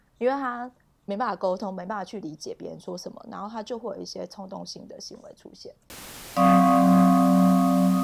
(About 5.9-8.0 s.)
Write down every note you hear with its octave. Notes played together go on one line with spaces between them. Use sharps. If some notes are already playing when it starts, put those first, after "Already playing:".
F#3 C4 D5 F5 C#6 D#6